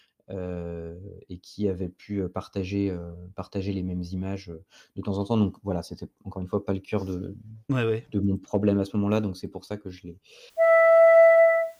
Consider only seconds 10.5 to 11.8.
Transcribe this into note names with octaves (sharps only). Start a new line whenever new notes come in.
E5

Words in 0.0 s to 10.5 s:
euh, et qui avaient pu euh, partager euh, partager les mêmes images de temps en temps. Donc voilà, c'était encore une fois pas le cœur de, Ouais, ouais. de mon problème à ce moment-là. Donc c'est pour ça que je l'ai